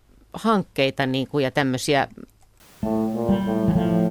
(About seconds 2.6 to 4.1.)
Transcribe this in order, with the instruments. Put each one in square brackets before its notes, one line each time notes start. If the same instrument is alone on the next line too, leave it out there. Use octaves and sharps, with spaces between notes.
[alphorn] A2 [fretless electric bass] A3
[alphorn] A#2
[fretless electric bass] G3
[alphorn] A2
[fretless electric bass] E3
[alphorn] A2 [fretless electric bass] F3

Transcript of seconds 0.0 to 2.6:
hankkeita niin kuin, ja tämmöisiä